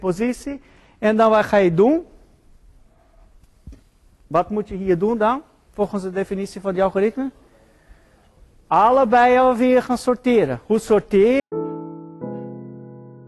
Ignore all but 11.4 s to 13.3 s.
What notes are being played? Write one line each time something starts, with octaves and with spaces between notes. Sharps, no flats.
E3 A3 D4 A4
C3 F3 G#3 B4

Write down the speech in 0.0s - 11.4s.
positie. En dan wat ga je doen? Wat moet je hier doen dan? Volgens de definitie van die algoritme? Allebei alweer gaan sorteren. Hoe sorteer